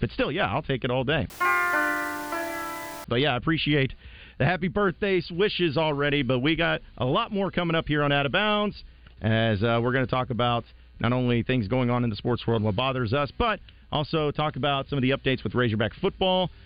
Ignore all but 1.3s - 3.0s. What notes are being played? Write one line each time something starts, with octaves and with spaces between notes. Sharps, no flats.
F4 G4
D4
E4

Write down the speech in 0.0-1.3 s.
But still, yeah, I'll take it all day.